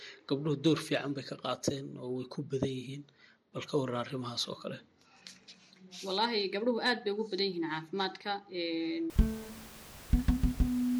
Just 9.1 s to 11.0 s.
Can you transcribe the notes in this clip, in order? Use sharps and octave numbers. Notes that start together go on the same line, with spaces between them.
A3
B3
B3
B3
B3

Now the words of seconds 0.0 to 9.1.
gabdhuhu door fiican bay ka qaateen oo way ku badan yihiin. Bal ka waran arrimahaas oo kale wallaahi gabdhuhu aad bay ugu badan yihiin caafimaadka